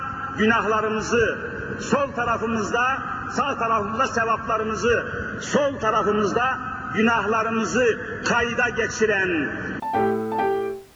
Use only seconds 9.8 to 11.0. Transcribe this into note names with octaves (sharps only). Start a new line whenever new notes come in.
A5
A2 A3 G4 G5
A5
G4 G5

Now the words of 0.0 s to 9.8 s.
günahlarımızı, sol tarafımızda, sağ tarafımızda sevaplarımızı, sol tarafımızda günahlarımızı kayda geçiren,